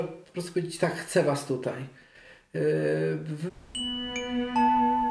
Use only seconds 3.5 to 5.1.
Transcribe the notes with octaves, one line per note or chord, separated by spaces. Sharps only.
B3 F#7
D7
A5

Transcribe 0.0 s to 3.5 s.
po prostu powiedzieć, tak, chcę was tutaj. E, Wy